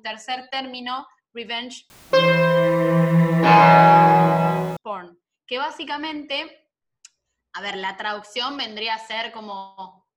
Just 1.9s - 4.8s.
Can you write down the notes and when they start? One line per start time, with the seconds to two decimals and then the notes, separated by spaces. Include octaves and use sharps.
2.13 E3 C5
3.43 F#2 B2 G#5